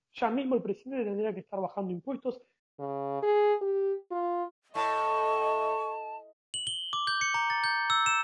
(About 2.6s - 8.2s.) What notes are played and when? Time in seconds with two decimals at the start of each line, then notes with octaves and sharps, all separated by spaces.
2.80 C#3
3.22 G#4
3.61 G4
4.11 F4
4.75 A2 D#5 A5 C#6
6.54 F#7
6.67 G7
6.93 D6
7.07 G6
7.21 C#7
7.34 A#5
7.50 A6
7.64 G6
7.90 E6
8.06 E7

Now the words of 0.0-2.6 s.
Ya mismo el presidente tendría que estar bajando impuestos,